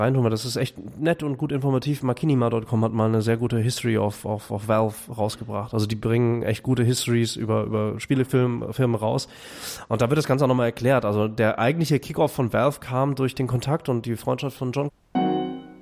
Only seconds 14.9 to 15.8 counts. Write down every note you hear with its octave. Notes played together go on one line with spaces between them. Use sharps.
D#3 F#3 C4 F#5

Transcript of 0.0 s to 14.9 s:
reintun, weil das ist echt nett und gut informativ. Makinima.com hat mal eine sehr gute History of, of, of Valve rausgebracht. Also die bringen echt gute Histories über, über Firmen raus. Und da wird das Ganze auch nochmal erklärt. Also der eigentliche Kickoff von Valve kam durch den Kontakt und die Freundschaft von John